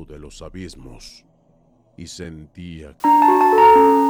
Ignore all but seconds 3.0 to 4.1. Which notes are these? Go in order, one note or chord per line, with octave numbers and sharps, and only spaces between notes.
D4 A#5
A5
F#4
A5
A4
A#5
C#4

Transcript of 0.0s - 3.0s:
de los abismos y sentía